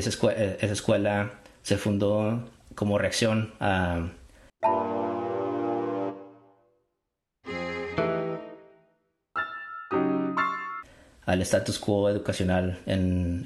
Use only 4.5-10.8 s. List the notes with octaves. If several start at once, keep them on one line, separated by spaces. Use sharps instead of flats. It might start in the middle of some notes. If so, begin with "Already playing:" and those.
G2 A#2 E5 A5 B5
F2 C4 G#4
E3 A3 D#4 G4 B4
E6 F6 A6
C#3 F#3 D#4 G4 D#6
C6 C#6 E6 F6 A6 C7